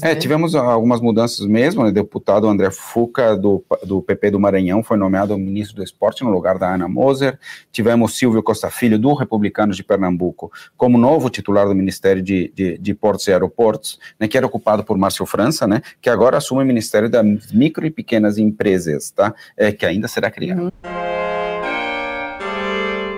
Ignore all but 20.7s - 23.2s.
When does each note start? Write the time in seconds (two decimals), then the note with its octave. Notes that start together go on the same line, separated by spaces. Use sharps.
20.85 F3 G#3 C5
21.63 A#3 D4 C#5 G5
22.40 G3 A3 G#4 A4 C5 D5